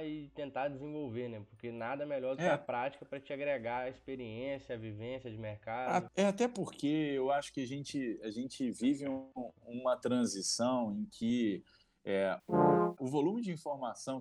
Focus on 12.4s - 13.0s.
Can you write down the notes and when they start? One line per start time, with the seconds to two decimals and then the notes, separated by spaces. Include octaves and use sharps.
12.50 F#2 D3 F3 G#3